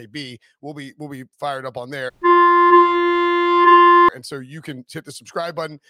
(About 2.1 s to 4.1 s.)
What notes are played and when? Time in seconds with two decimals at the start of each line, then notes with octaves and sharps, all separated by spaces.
2.24 F4
2.71 F4
3.66 F4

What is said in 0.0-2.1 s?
be, we'll be we'll be fired up on there.